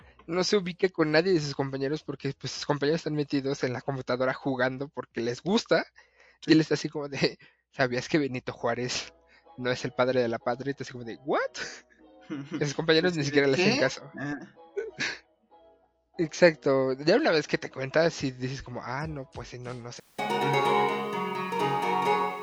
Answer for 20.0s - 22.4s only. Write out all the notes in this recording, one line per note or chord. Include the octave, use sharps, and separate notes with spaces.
G#3 C#5 F#5
F#4 A#4
C#3 F#4 A#4
G#4 C#5
G#3 F#4 A#4
G#3
F#3
F#3
A#4
C#3 D#4 G#4
F#3 F#4 A#4
A#4
F#3 G#4 C#5